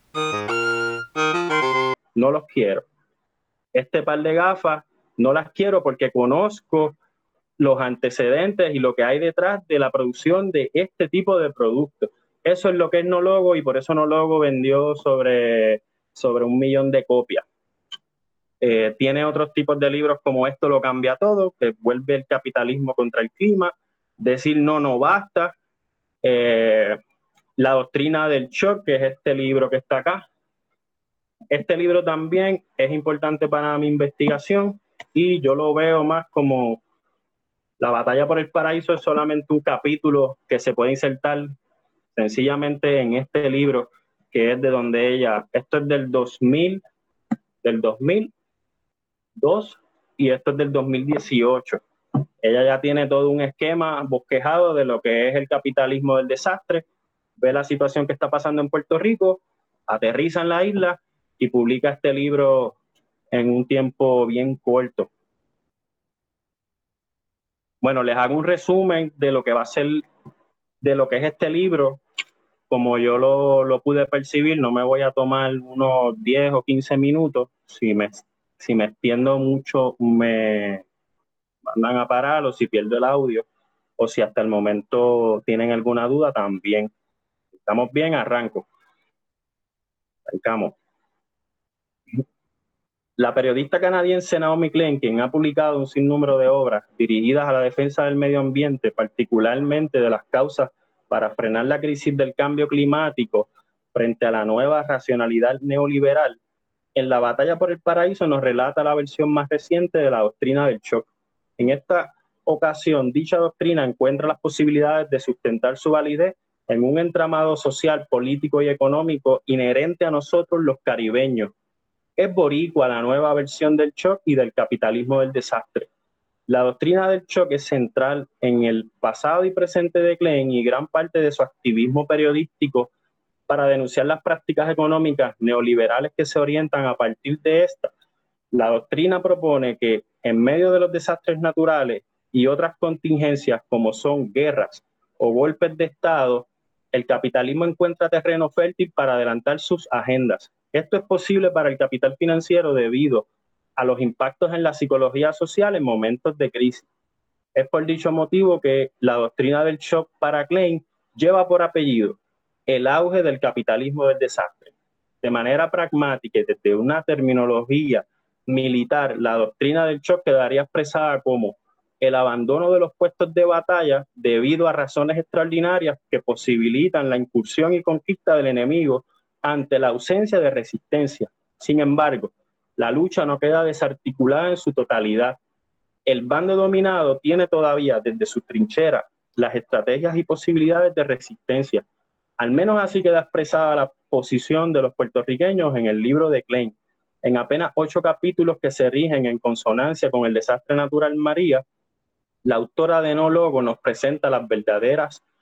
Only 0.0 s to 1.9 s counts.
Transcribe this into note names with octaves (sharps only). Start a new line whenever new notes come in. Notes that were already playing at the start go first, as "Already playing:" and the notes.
D#3 D#6
G#2
A#2 F6
D#3 D#6
F3
D#3 C6
C3
C3